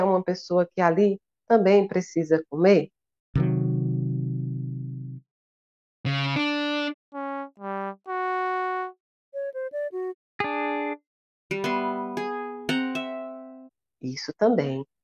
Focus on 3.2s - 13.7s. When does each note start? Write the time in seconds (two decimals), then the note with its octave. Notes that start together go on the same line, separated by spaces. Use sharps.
3.35 C3 D#3 F#3
6.06 C#3
6.36 D4
7.14 C#4
7.60 G3
8.08 F#4
9.34 C#5
9.54 C5
9.72 D5
9.92 F#4
10.40 D4 G#4
11.51 G3
11.64 B3 E5 C6
12.17 G#4
12.69 C4 F#5 A#5
12.95 E5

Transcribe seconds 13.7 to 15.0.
Isso também